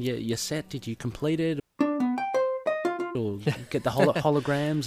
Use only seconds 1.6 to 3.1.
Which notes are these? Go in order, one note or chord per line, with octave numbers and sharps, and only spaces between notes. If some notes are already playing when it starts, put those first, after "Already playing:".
D4
B3
G5
C5
D#5
F4
F4